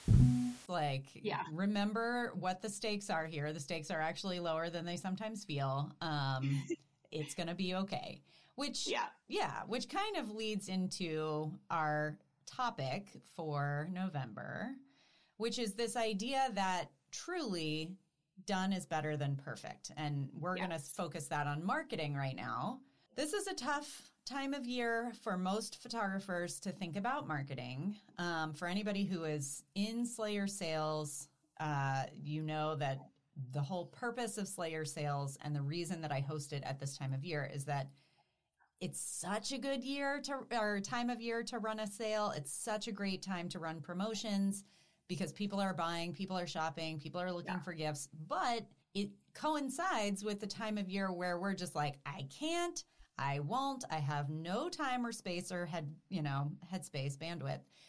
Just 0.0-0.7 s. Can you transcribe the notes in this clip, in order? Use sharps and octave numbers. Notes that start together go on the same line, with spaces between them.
A2
C3
B3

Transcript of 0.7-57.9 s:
Like, yeah. remember what the stakes are here. The stakes are actually lower than they sometimes feel. Um, it's going to be okay. Which, yeah. yeah, which kind of leads into our topic for November which is this idea that truly done is better than perfect. And we're yes. going to focus that on marketing right now. This is a tough time of year for most photographers to think about marketing. Um, for anybody who is in Sleigh Your sales, uh, you know that the whole purpose of Sleigh Your sales and the reason that I host it at this time of year is that it's such a good year to or time of year to run a sale. It's such a great time to run promotions because people are buying, people are shopping, people are looking yeah. for gifts, but it coincides with the time of year where we're just like, I can't, I won't, I have no time or space or head, you know, headspace, bandwidth.